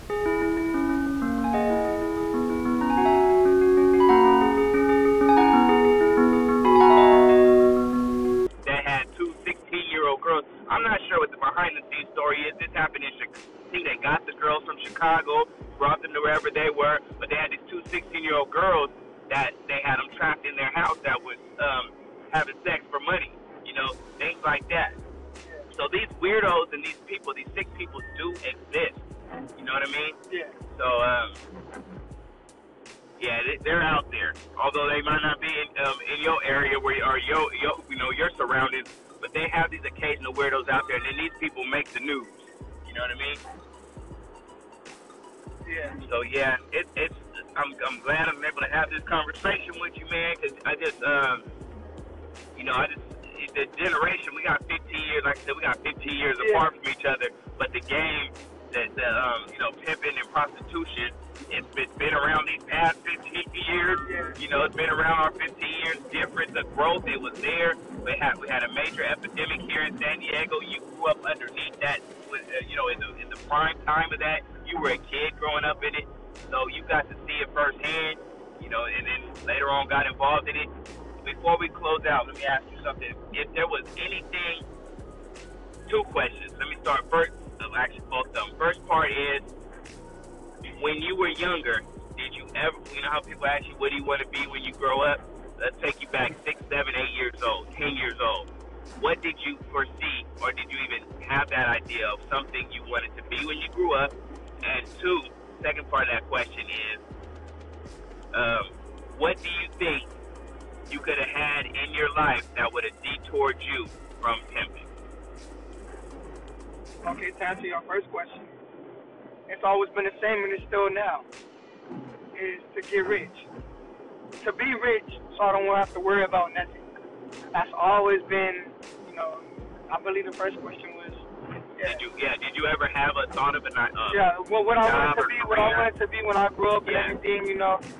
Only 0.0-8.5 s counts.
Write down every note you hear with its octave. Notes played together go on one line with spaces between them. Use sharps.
G#4
E4
E4
E4
C#4
C#4
C#4
A#3
A#3
G#5
G#4 D#5 F#5
E4
G#4
E4
G#4
B3
E4
B3
C#4 A#5
G#5
F#4 F#5
E5 G#5
F#4
F#4
C#4
F#4
C#4
F#4
B5
A#3 F#5 A#5
C#4
G#4
G#4
C#4
G#4
G#4
C#4
G#5
E4 F#5 A#5
B3
G#4
G#4
E4
B3
G#4
B3
F#4 G#5 B5
G#5
B3 F#5 A#5
E5
F#4 D#5 F#5
B3 D#5
F#4 D#5
B3
B3
B3
B3
F#4
F#4